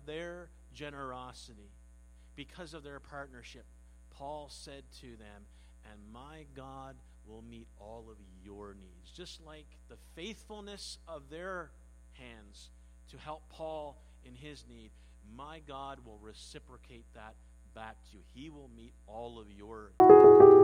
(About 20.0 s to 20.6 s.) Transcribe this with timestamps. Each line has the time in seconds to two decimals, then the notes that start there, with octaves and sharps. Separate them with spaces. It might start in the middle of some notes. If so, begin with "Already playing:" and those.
Already playing: E4 F#4
20.10 G#4
20.24 G#4
20.40 G4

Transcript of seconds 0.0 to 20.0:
their generosity, because of their partnership, Paul said to them, And my God will meet all of your needs. Just like the faithfulness of their hands to help Paul in his need, my God will reciprocate that back to you. He will meet all of your